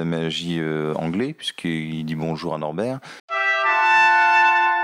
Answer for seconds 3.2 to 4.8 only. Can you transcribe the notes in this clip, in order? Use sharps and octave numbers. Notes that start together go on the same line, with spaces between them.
G4 E5
F4 F#5 A5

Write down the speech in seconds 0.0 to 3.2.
la magie euh, anglais puisqu'il dit bonjour à Norbert,